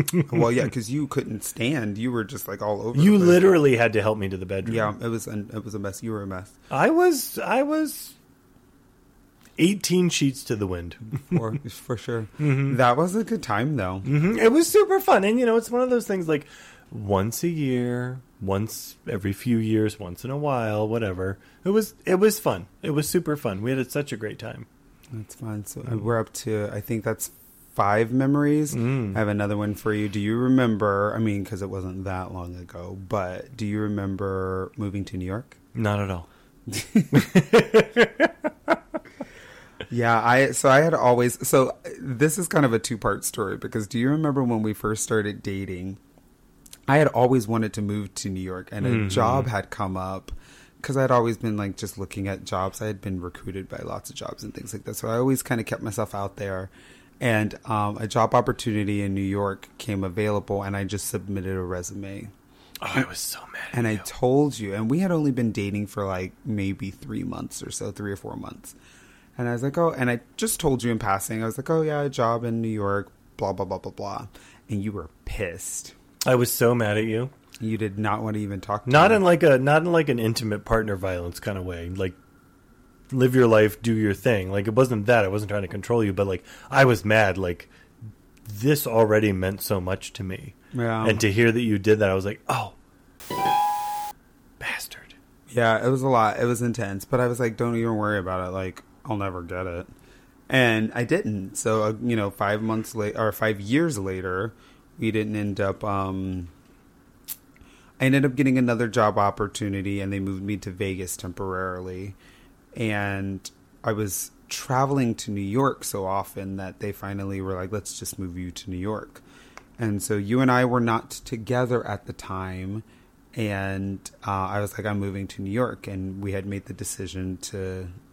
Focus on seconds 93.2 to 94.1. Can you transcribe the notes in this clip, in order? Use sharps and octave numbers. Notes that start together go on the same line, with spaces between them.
B5
G5
G#5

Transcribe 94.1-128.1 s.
bastard. Yeah, it was a lot. It was intense, but I was like, don't even worry about it. Like, I'll never get it. And I didn't. So, uh, you know, five months later, or five years later, we didn't end up, um, I ended up getting another job opportunity and they moved me to Vegas temporarily. And I was traveling to New York so often that they finally were like, let's just move you to New York. And so you and I were not together at the time. And uh, I was like, I'm moving to New York. And we had made the decision to